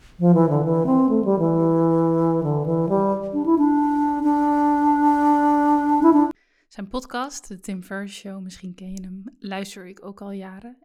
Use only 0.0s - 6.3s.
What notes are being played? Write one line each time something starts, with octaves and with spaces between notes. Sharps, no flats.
F3
E3
D3
E3
C4
A3
G3
E3
D3
E3
G3
D4
E4
D4
D4
E4
D4